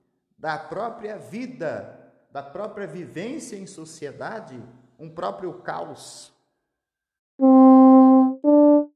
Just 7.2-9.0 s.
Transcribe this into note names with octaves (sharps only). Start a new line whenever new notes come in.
C4
D4